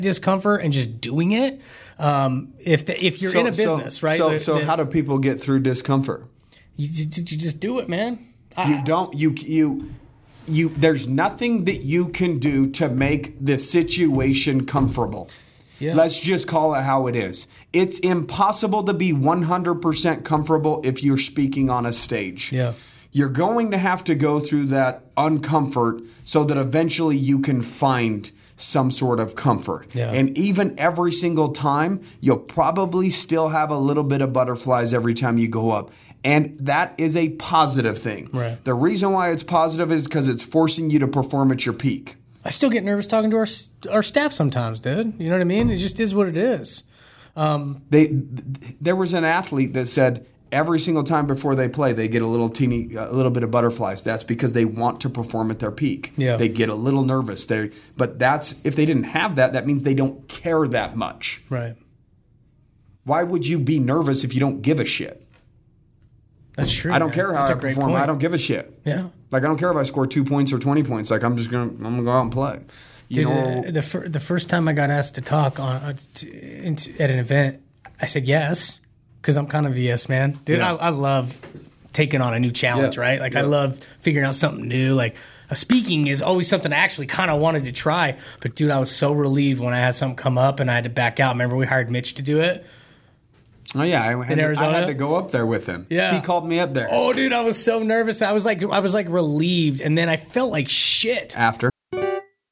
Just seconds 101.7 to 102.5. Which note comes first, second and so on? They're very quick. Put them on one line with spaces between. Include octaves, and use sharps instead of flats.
F#4 D5 G4